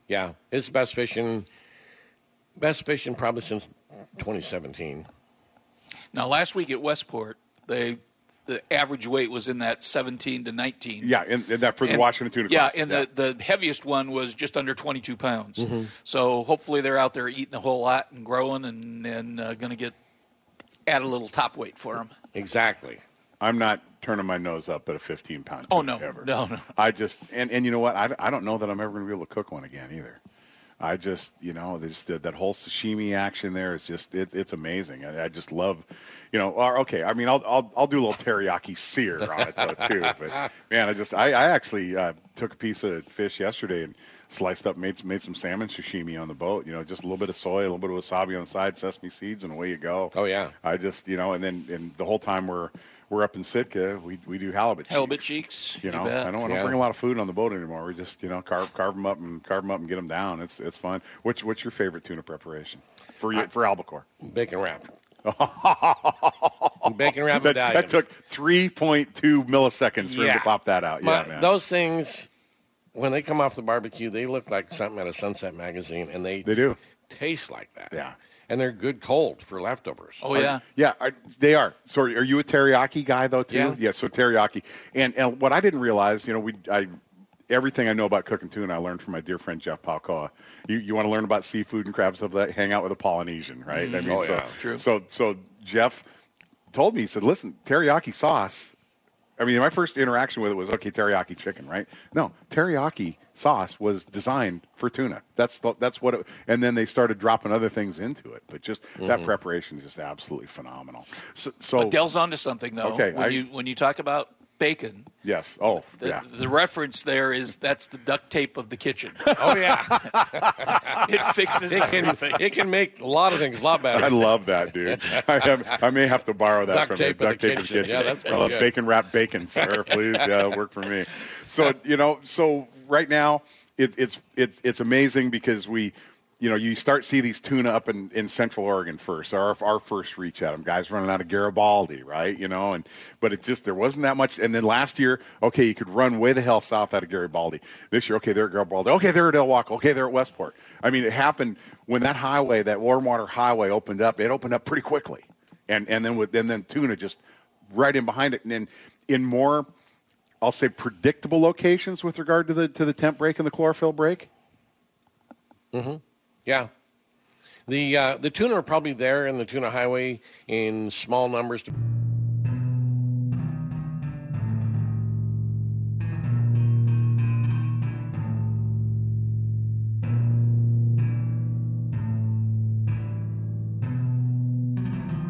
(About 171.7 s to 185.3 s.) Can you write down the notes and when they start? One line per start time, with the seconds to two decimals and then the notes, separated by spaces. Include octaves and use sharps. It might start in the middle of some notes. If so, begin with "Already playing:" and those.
Already playing: A#2 D3 E3
172.44 B2
173.32 E3
173.39 D#3
173.71 D#3
174.02 D3
174.34 A2 E3
174.47 D#3
174.61 D3
174.74 D#3
176.00 E3
176.12 D#3
176.23 A#2 D3
176.55 D#3
176.87 D#3
177.18 D3
177.43 D3
177.50 D#3
177.82 D3 E3
178.13 A2 D#3
180.02 A#2 D3 E3
180.98 D3 E3
181.92 A2
182.87 D3 E3
183.82 B2
184.77 F#3
184.85 F3
184.93 E3 F#3
185.09 D#3 F3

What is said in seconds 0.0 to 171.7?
Yeah, it's the best fishing, best fishing probably since 2017. Now, last week at Westport, they the average weight was in that 17 to 19. Yeah, and, and that for the And- Washington tuna Yeah, class. and the, the heaviest one was just under 22 pounds. Mm-hmm. So hopefully they're out there eating a whole lot and growing and, and uh, going to get add a little top weight for them. Exactly. I'm not turning my nose up at a 15 pound. Oh, no. ever. No, no. I just and and you know what? I, I don't know that I'm ever going to be able to cook one again either. I just you know there's that, that whole sashimi action there is just it's it's amazing. I, I just love, you know. Or, okay, I mean I'll I'll I'll do a little teriyaki sear on it though too. But man, I just I, I actually uh, took a piece of fish yesterday and sliced up made some, made some salmon sashimi on the boat. You know, just a little bit of soy, a little bit of wasabi on the side, sesame seeds, and away you go. Oh yeah. I just, you know, and then and the whole time we're we're up in Sitka, we we do halibut. Halibut cheeks. cheeks. You know, bet. I don't want to Yeah. bring a lot of food on the boat anymore. We just, you know, carve carve them up and carve them up and get them down. It's it's fun. What's what's your favorite tuna preparation for you, for albacore? Bacon wrap. Bacon wrap that, medallion. that took 3.2 milliseconds for him to pop that out. My- yeah, man. Those things, when they come off the barbecue, they look like something out of Sunset Magazine, and they they do. taste like that. Yeah. And they're good cold for leftovers. Oh, yeah. Yeah, are, they are. Sorry, are you a teriyaki guy though too? Yeah. yeah so teriyaki. And and what I didn't realize, you know, we I everything I know about cooking tuna, I learned from my dear friend Jeff Palcoa. You you want to learn about seafood and crab stuff? That hang out with a Polynesian, right? I mm-hmm. mean, Oh, so yeah. True. so so Jeff told me he said, listen, teriyaki sauce. I mean, my first interaction with it was okay, teriyaki chicken, right? No, teriyaki sauce was designed for tuna. That's the, that's what it. And then they started dropping other things into it, but just that mm-hmm. preparation is just absolutely phenomenal. So, so But Dell's onto something though. Okay, when I- you when you talk about bacon, yes, oh the, yeah, the reference there is that's the duct tape of the kitchen. Oh yeah. it fixes it can everything. it can make a lot of things a lot better. I love that, dude. I have, I may have to borrow that Duct from tape you. Duct the tape of the kitchen. kitchen. Yeah, that's pretty good. bacon wrap bacon, sir. Please, yeah, work for me. So you know, so right now it, it's it's it's amazing because we. You know, you start see these tuna up in, in Central Oregon first. Our our first reach at them, guys running out of Garibaldi, right? You know, and but it just there wasn't that much. And then last year, okay, you could run way the hell south out of Garibaldi. This year, okay, they're at Garibaldi. Okay, they're at El. Okay, they're at Westport. I mean, it happened when that highway, that warm water highway, opened up. It opened up pretty quickly, and and then with and then tuna just right in behind it, and then in more I'll say predictable locations with regard to the to the temp break and the chlorophyll break. Mm-hmm. Yeah. The uh, the tuna are probably there in the tuna highway in small numbers to